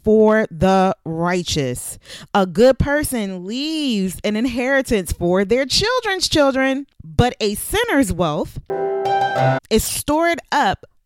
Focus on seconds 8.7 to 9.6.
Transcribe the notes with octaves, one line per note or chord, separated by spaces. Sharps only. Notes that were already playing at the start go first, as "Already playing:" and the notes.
Already playing: E3 G3 C4
G5
G5
C3 G3 B3 D4 E5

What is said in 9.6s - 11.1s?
is stored up